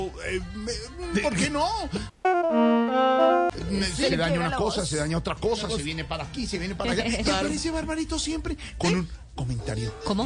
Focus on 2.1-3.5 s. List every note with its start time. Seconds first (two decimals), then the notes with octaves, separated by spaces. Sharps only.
2.25 F#4
2.33 F4
2.43 E4
2.51 A#3 D#4
2.91 C4
3.19 E4
3.29 F4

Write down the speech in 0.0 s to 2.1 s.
eh, ¿por qué no?